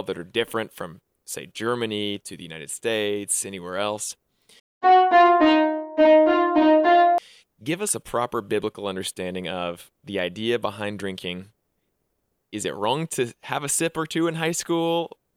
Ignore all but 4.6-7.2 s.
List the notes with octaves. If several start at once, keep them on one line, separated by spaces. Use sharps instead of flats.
F#4
F4
D#4
D#4
F4
D#4
F4